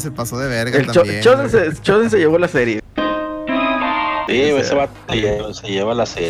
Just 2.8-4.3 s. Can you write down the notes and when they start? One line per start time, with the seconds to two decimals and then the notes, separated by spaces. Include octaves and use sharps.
2.98 D#4 C5
3.49 C4 C#4 E4 D#6
3.81 D#4 C#5 F5 A5 A#5 C6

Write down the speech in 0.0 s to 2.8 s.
se pasó de verga El Cho-. Chosen, se, Chosen se llevó la serie.